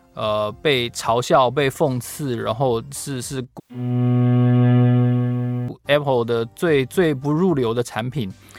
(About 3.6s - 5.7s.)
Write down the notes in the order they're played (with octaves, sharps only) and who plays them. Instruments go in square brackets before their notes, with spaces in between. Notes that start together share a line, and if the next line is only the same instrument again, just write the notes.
[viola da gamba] B2